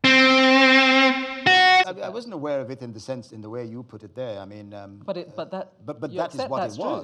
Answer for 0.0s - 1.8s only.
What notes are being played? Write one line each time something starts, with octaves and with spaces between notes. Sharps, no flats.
C4
F#4